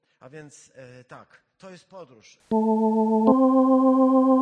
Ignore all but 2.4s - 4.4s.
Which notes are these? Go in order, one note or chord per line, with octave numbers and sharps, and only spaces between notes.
A3
C4